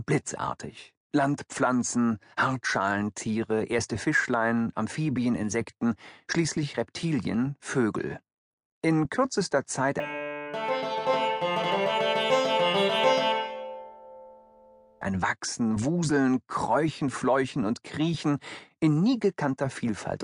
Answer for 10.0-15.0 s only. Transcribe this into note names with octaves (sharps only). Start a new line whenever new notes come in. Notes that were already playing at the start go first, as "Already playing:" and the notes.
Already playing: D3
A3
C4
A3
A3
C4
A3
F3
A3
F3
G3
A3
A3
A3
C4
A3
F3
G3
A3
C4
A3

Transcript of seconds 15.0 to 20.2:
ein Wachsen, Wuseln, Kräuchen, Fleuchen und Kriechen in nie gekannter Vielfalt